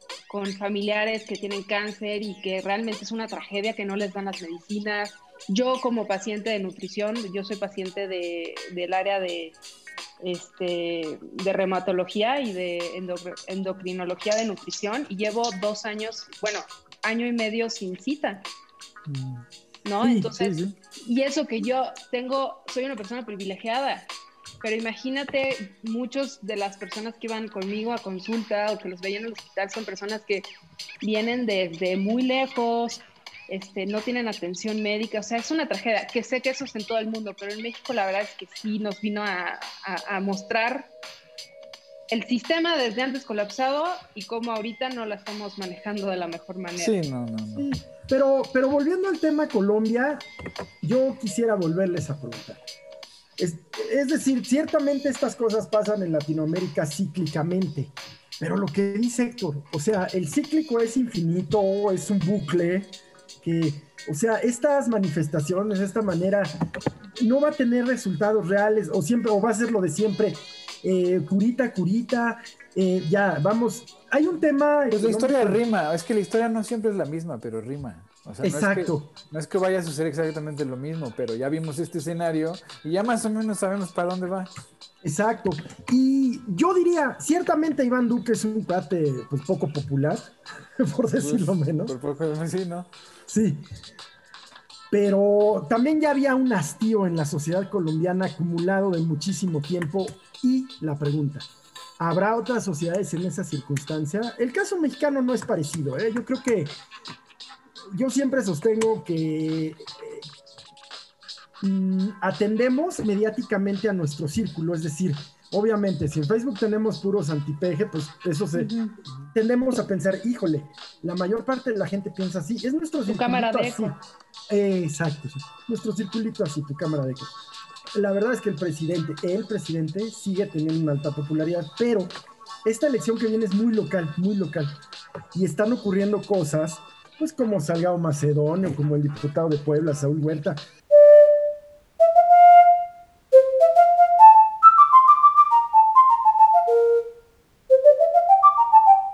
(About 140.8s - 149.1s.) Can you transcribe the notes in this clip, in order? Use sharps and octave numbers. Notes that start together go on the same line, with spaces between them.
D5
E5
F5
F5
C5
E5
F5
F5
A5
E6
D6
C6
D6
D6
D6
A#5
A5
C6
A#5
A5
A5
F5
A#4
C5
D5
E5
F5
G5
D6
A#5
A5
G5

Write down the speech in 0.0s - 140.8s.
con familiares que tienen cáncer y que realmente es una tragedia que no les dan las medicinas. Yo como paciente de nutrición, yo soy paciente de, del área de, este, de reumatología y de endocrinología de nutrición y llevo dos años, bueno, año y medio sin cita. Mm. ¿No? Entonces, y eso que yo tengo, soy una persona privilegiada, pero imagínate, muchos de las personas que iban conmigo a consulta o que los veían en el hospital son personas que vienen desde muy lejos, este, no tienen atención médica, o sea, es una tragedia, que sé que eso es en todo el mundo, pero en México la verdad es que sí nos vino a, mostrar el sistema desde antes colapsado y cómo ahorita no la estamos manejando de la mejor manera. Sí, no, no, no. pero, pero volviendo al tema Colombia, yo quisiera volverles a preguntar. Es, decir, ciertamente estas cosas pasan en Latinoamérica cíclicamente, pero lo que dice Héctor, o sea, el cíclico es infinito, es un bucle, que, o sea, estas manifestaciones, esta manera, no va a tener resultados reales, o siempre, o va a ser lo de siempre, eh, curita, curita, eh, ya, vamos, hay un tema... Pues la historia rima, es que la historia no siempre es la misma, pero rima. Exacto. No es, que, vaya a suceder exactamente lo mismo, pero ya vimos este escenario y ya más o menos sabemos para dónde va. Exacto. Y yo diría, ciertamente Iván Duque es un cuate pues, poco popular, por decirlo pues, menos. Por poco, sí, ¿no? Sí. Pero también ya había un hastío en la sociedad colombiana acumulado de muchísimo tiempo. Y la pregunta, ¿habrá otras sociedades en esa circunstancia? El caso mexicano no es parecido. ¿eh? Yo creo que yo siempre sostengo que eh, mm, atendemos mediáticamente a nuestro círculo, es decir, obviamente, si en Facebook tenemos puros antipeje, pues eso se tendemos a pensar, híjole, la mayor parte de la gente piensa así, es nuestro tu cámara de así. exacto, nuestro circulito así, tu cámara de eco. La verdad es que el presidente, el presidente sigue teniendo una alta popularidad, pero esta elección que viene es muy local, muy local. Y están ocurriendo cosas pues como Salgado Macedonio, como el diputado de Puebla, Saúl Huerta,